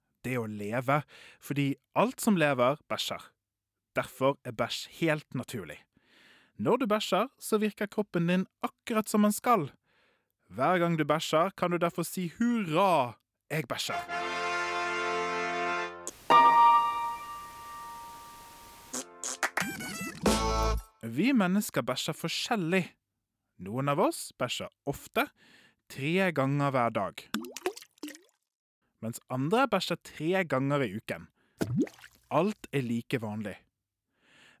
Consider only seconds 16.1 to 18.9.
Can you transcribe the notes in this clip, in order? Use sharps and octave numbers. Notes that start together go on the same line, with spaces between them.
A#5 D6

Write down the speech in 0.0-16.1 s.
det å leve, fordi alt som lever, bæsjer. Derfor er bæsj helt naturlig. Når du bæsjer, så virker kroppen din akkurat som den skal. Hver gang du bæsjer, kan du derfor si hurra, jeg bæsjer.